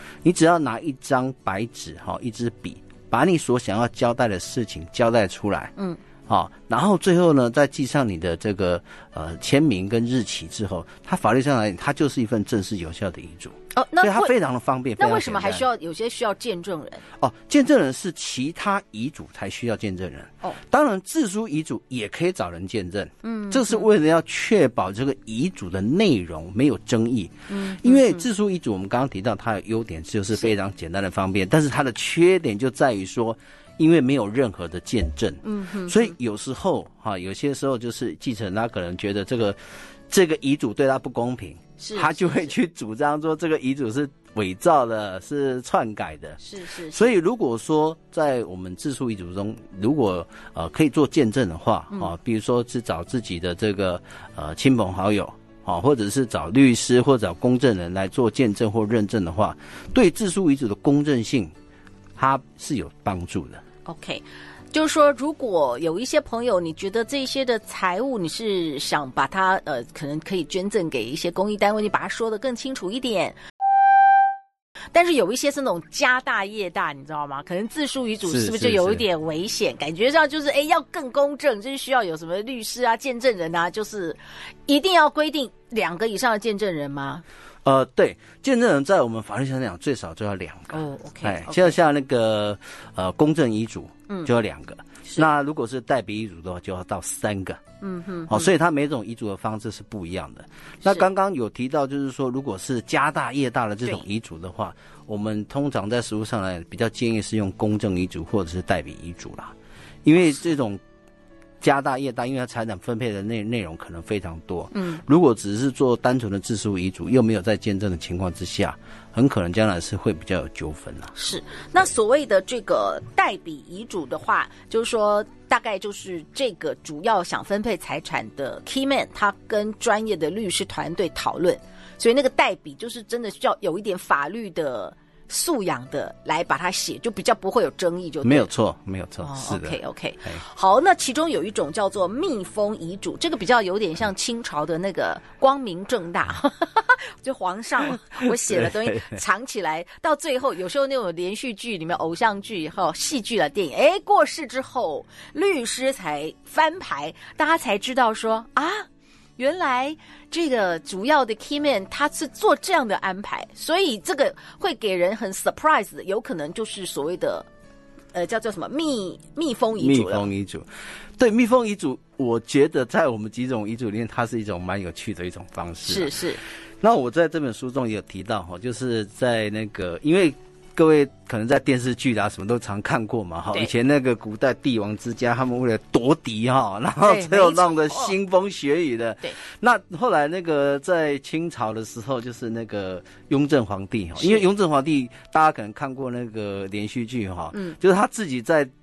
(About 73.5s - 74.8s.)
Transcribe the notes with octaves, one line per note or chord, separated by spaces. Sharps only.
G5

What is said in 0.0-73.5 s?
你只要拿一张白纸哈，一支笔，把你所想要交代的事情交代出来。嗯。好，然后最后呢，再记上你的这个呃签名跟日期之后，它法律上来，它就是一份正式有效的遗嘱。哦，那它非常的方便。那为什么还需要有些需要见证人？哦，见证人是其他遗嘱才需要见证人。哦，当然自书遗嘱也可以找人见证。嗯，这是为了要确保这个遗嘱的内容没有争议。嗯，因为自书遗嘱我们刚刚提到它的优点就是非常简单的方便，但是它的缺点就在于说。因为没有任何的见证，嗯哼，所以有时候哈，有些时候就是继承人他可能觉得这个这个遗嘱对他不公平，是，他就会去主张说这个遗嘱是伪造的，是篡改的，是是。所以如果说在我们自述遗嘱中，如果呃可以做见证的话，啊，比如说是找自己的这个呃亲朋好友，啊，或者是找律师或者找公证人来做见证或认证的话，对自书遗嘱的公正性，它是有帮助的。OK，就是说，如果有一些朋友，你觉得这些的财物你是想把它呃，可能可以捐赠给一些公益单位，你把它说的更清楚一点。